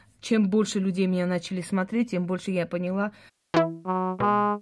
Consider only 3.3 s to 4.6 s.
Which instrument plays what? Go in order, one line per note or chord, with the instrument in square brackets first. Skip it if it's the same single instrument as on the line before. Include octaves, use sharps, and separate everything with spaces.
[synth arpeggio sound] E3 E4
[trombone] F#3
[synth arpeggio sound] B2 [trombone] G#3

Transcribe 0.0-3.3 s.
чем больше людей меня начали смотреть, тем больше я поняла,